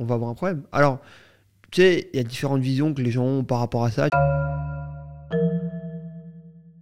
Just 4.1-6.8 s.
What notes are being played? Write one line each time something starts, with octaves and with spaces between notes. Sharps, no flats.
D2 D3 C#5 F5 B5 F6
E3 F3 A#4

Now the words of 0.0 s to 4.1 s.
va avoir un problème. Alors, tu sais, il y a différentes visions que les gens ont par rapport à ça,